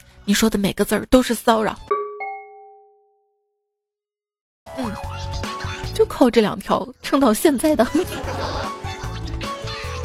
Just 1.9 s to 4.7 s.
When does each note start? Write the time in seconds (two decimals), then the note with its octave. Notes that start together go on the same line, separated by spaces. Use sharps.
1.91 G#4
2.20 G5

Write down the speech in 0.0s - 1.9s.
你说的每个字儿都是骚扰。